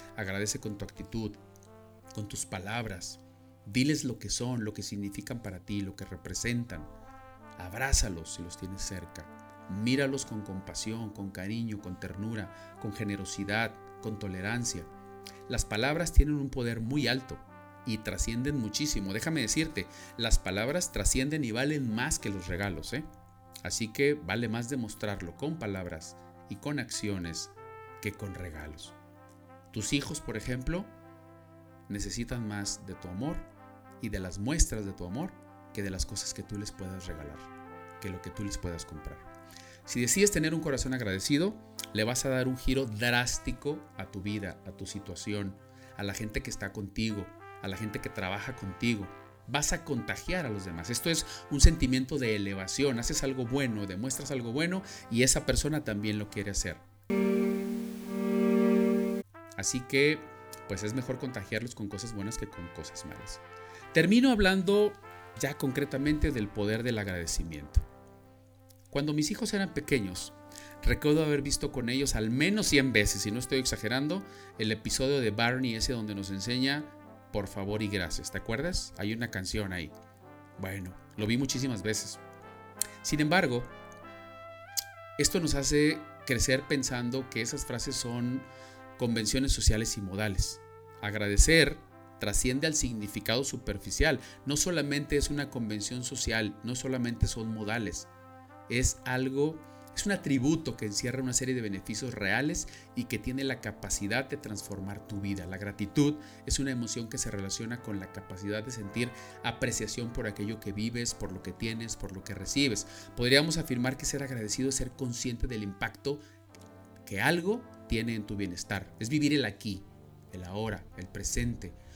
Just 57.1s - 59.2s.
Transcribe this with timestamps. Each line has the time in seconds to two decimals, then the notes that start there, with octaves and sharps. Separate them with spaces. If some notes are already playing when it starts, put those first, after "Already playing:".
Already playing: G3 A#3
58.04 G3 A#3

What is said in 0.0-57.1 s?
agradece con tu actitud, con tus palabras. Diles lo que son, lo que significan para ti, lo que representan. Abrázalos si los tienes cerca. Míralos con compasión, con cariño, con ternura, con generosidad, con tolerancia. Las palabras tienen un poder muy alto y trascienden muchísimo. Déjame decirte, las palabras trascienden y valen más que los regalos, ¿eh? Así que vale más demostrarlo con palabras y con acciones que con regalos. Tus hijos, por ejemplo, necesitan más de tu amor y de las muestras de tu amor que de las cosas que tú les puedas regalar, que lo que tú les puedas comprar. Si decides tener un corazón agradecido, le vas a dar un giro drástico a tu vida, a tu situación, a la gente que está contigo, a la gente que trabaja contigo. Vas a contagiar a los demás. Esto es un sentimiento de elevación. Haces algo bueno, demuestras algo bueno y esa persona también lo quiere hacer.